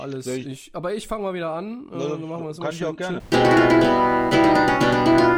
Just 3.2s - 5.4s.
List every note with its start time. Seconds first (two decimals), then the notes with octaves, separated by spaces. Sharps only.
3.32 B2 G#3 C4 G4
3.45 F#4
3.51 E4
3.57 F4
3.70 E4
3.81 B2 G3 B3
4.31 B2 G3 B3 E4
4.44 D#4
4.55 D4
4.68 C#4
4.81 B2 G3 B3 D4
4.92 D4
5.06 E4
5.18 F4